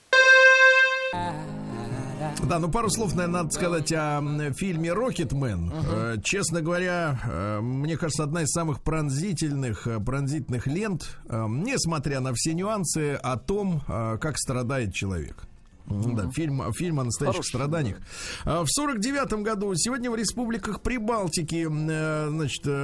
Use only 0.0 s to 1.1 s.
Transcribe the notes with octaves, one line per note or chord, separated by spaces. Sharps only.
C5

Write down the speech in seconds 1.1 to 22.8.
Да, ну пару слов, наверное, надо сказать о фильме «Рокетмен». Э, Честно говоря, э, мне кажется, одна из самых пронзительных, э, пронзительных лент, несмотря на все нюансы, о том, как страдает человек. М, Да, фильм, фильм о настоящих Хороший страданиях. В сорок девятом году сегодня в республиках Прибалтики, значит,